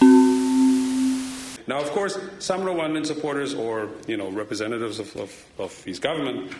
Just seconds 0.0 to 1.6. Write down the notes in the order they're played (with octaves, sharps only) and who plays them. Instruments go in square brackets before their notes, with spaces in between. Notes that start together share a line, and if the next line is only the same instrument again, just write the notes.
[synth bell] C4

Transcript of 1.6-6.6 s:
Now, of course, some Rwandan supporters or you know representatives of, of, of his government